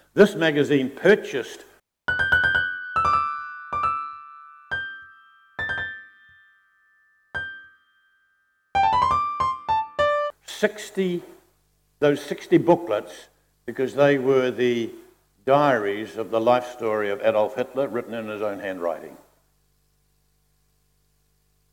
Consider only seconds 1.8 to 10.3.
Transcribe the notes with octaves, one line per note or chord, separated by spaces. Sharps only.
F#6
G6
F#6
G6
F#6
E6
D6
E6
D6
E6
G6
A6
G6
A6
G6
G5
A5
B5
C6
D6
C6
A5
D5